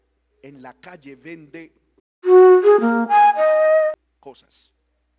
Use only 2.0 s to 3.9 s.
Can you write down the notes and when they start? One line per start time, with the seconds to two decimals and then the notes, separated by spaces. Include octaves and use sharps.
2.25 F#4
2.64 G#4
2.81 A#3
3.09 G#5
3.37 D#5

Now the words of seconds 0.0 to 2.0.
en la calle vende